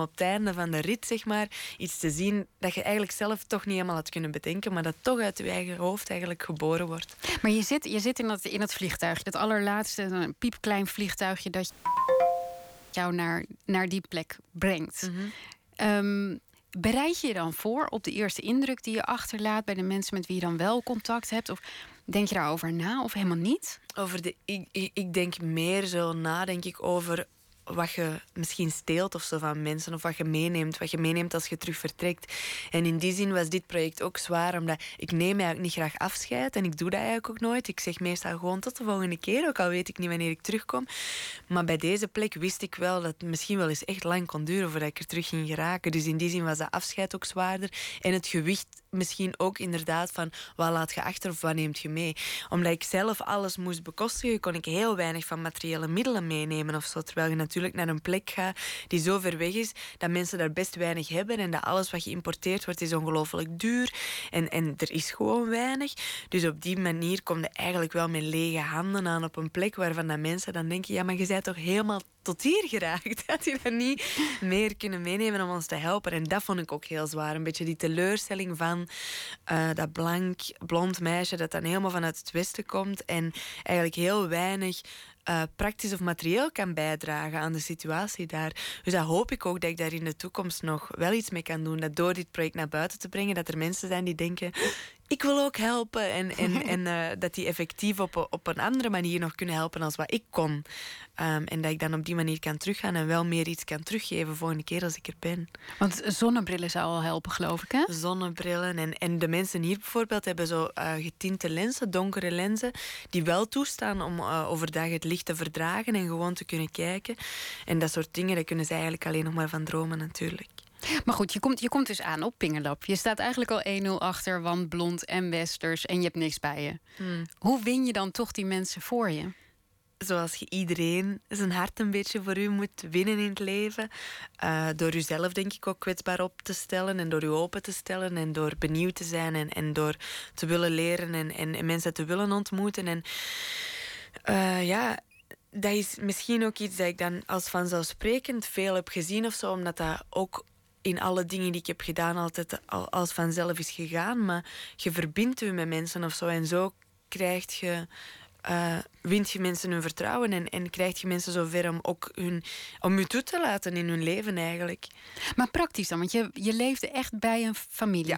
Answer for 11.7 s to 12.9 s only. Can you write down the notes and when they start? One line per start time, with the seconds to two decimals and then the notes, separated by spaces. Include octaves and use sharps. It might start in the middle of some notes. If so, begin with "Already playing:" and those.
11.85 B5
11.97 C6
12.09 C5
12.20 F5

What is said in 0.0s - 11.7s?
op het einde van de rit, zeg maar, iets te zien dat je eigenlijk zelf toch niet helemaal had kunnen bedenken, maar dat toch uit je eigen hoofd eigenlijk geboren wordt. Maar je zit, je zit in, dat, in dat vliegtuig, dat allerlaatste, een piepklein vliegtuigje dat